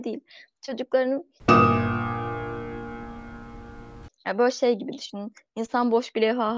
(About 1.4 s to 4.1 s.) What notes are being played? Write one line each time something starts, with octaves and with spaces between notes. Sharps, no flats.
G1 A#2 D6 D#6 E7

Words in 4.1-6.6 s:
yani böyle şey gibi düşünün. İnsan boş bir levha